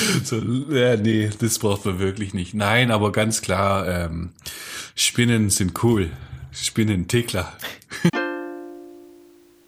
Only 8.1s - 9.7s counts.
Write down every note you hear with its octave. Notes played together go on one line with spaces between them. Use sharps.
D4 F4 C5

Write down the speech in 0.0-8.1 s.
so, ja, nee, das braucht man wirklich nicht. Nein, aber ganz klar, ähm, Spinnen sind cool. Spinnen, Tekla.